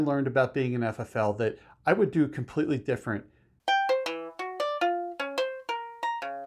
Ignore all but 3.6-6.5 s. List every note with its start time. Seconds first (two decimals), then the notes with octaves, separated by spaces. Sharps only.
3.68 G5
3.89 C5
4.06 E3
4.39 F#4
4.60 D5
4.81 F4
5.20 C#4
5.38 C5
5.69 A#4
6.03 A#5
6.22 C#3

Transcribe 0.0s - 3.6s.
learned about being an FFL that I would do completely different